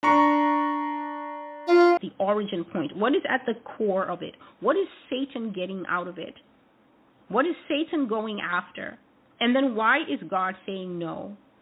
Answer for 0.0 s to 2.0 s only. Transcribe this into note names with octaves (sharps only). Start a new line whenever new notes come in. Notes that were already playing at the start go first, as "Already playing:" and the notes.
D4 A#5 C#6
F4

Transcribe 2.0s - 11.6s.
the origin point. What is at the core of it? What is Satan getting out of it? What is Satan going after? And then why is God saying no?